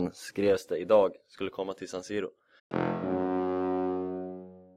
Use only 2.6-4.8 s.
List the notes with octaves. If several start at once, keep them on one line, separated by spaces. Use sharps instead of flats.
F1
F#2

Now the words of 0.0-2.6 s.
skrevs det idag skulle komma till San Siro.